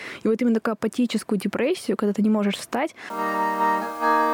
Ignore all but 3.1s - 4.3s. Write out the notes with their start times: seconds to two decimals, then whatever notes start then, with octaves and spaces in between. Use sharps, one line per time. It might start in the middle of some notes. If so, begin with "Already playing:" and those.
Already playing: G3 A#3 D#4
3.18 A#5
3.39 A#5
3.60 A#5
3.81 A#3 D#4 G#5
4.02 G#5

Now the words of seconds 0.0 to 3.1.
И вот именно такую апатическую депрессию, когда ты не можешь встать,